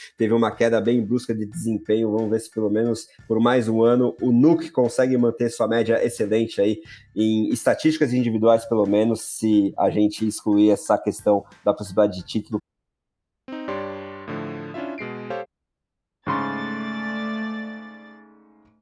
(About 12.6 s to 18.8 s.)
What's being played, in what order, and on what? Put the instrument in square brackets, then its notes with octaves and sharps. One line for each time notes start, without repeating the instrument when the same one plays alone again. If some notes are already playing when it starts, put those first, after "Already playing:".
[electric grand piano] C4 D#4
G2 D4 G4 C#5 D5 C6
A2 D3 F3 A3
C#4 D4 E4 F4 E5
B2 G#3 C7 D7
G4 A4 C5 C#5 F5
[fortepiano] G#2 C#3 C6 [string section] A3 D5 A6